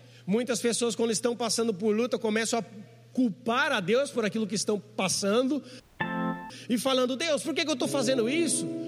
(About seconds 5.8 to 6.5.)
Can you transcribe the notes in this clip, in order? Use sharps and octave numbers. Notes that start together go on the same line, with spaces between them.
F3 A3 C4 A5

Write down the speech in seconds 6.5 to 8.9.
e falando: Deus, por que, que eu estou fazendo isso?